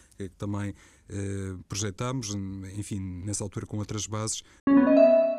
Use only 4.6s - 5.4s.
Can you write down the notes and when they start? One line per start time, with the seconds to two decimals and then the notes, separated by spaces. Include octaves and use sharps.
4.67 C#4
4.77 B3
4.87 D#5
4.97 E5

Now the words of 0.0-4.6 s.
que também eh, projetámos, enfim, nessa altura com outras bases,